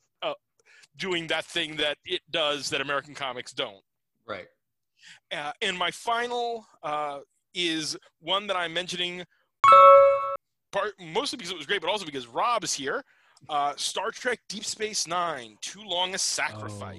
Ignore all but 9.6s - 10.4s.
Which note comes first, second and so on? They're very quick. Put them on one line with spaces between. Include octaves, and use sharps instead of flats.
C#6 E6 C#5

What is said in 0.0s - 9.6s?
uh, doing that thing that it does that American comics don't. Right. Uh, and my final uh, is one that I'm mentioning